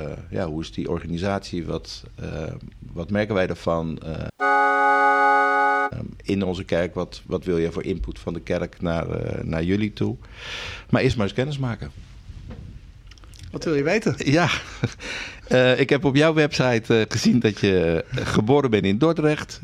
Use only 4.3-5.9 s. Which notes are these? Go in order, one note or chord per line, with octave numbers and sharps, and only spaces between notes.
C#4 G#4 F#5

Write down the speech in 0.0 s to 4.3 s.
ja, hoe is die organisatie? Wat, wat merken wij daarvan